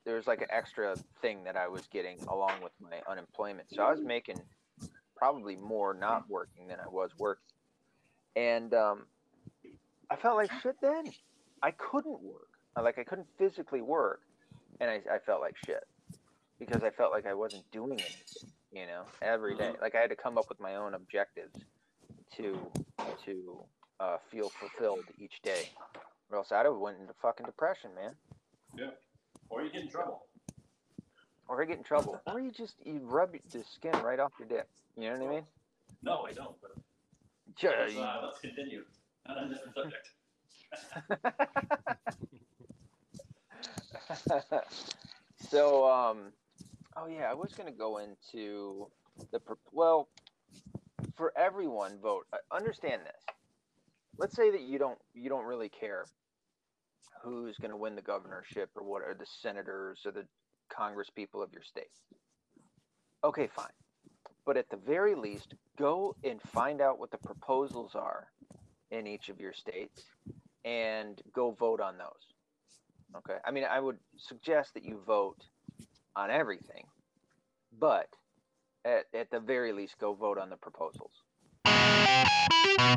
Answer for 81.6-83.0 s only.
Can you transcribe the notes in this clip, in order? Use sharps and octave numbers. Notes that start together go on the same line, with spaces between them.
B2 G#3
C4 G4
F2 G#5
E4
G4
B2